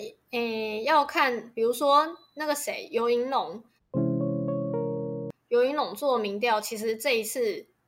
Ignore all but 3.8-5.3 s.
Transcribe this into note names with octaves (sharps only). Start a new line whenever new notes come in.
C3 E3 G#3 C#4 E4 C5
C#5
C#5
A#4